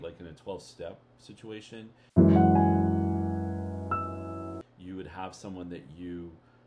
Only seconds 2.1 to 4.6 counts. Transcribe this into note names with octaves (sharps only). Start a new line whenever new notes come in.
F#2 E3 G#3
F#5
G#5
E6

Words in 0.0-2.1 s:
like in a 12 step situation